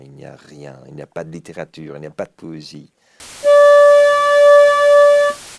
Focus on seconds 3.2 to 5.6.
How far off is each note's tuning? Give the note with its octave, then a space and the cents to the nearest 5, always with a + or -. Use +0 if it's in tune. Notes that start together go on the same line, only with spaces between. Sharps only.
D5 -25